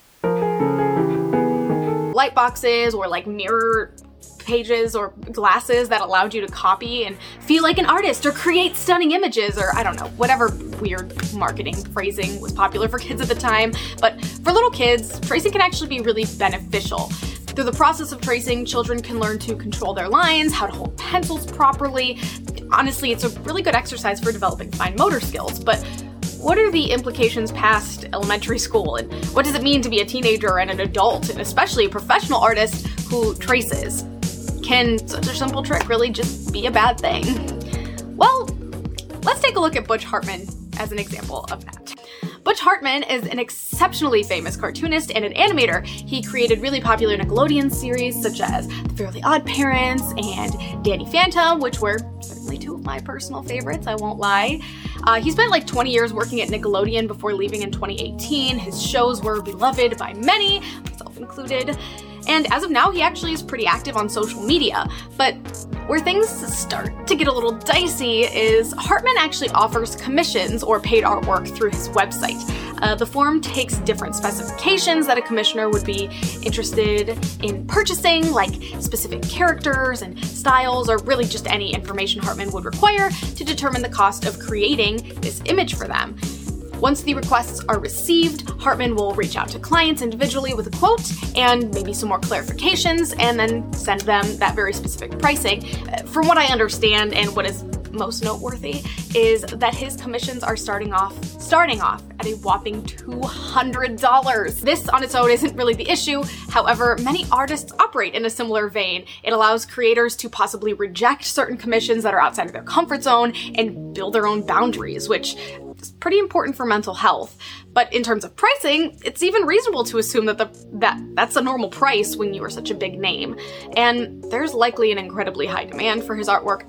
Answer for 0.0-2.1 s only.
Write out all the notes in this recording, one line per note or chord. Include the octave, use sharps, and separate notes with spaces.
F3 A#4
G#4
C#3 A4
G#4
E3 G4
G4
B3 G#4
D#3 G#4
A4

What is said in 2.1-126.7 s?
light boxes or like mirror pages or glasses that allowed you to copy and feel like an artist or create stunning images or I don't know, whatever weird marketing phrasing was popular for kids at the time. But for little kids, tracing can actually be really beneficial. Through the process of tracing, children can learn to control their lines, how to hold pencils properly. Honestly, it's a really good exercise for developing fine motor skills, but what are the implications past elementary school and what does it mean to be a teenager and an adult and especially a professional artist who traces? Can such a simple trick really just be a bad thing? Well, let's take a look at Butch Hartman as an example of that. Butch Hartman is an exceptionally famous cartoonist and an animator. He created really popular Nickelodeon series such as The Fairly Odd Parents and Danny Phantom, which were certainly two of my personal favorites, I won't lie. Uh, he spent like 20 years working at Nickelodeon before leaving in 2018. His shows were beloved by many, myself included. And as of now, he actually is pretty active on social media. But where things start to get a little dicey is Hartman actually offers commissions or paid artwork through his website. Uh, the form takes different specifications that a commissioner would be interested in purchasing, like specific characters and styles, or really just any information Hartman would require to determine the cost of creating this image for them. Once the requests are received, Hartman will reach out to clients individually with a quote and maybe some more clarifications, and then send them that very specific pricing. Uh, from what I understand, and what is most noteworthy is that his commissions are starting off starting off at a whopping $200. This on its own isn't really the issue. However, many artists operate in a similar vein. It allows creators to possibly reject certain commissions that are outside of their comfort zone and build their own boundaries, which is pretty important for mental health. But in terms of pricing, it's even reasonable to assume that the that that's a normal price when you are such a big name. And there's likely an incredibly high demand for his artwork.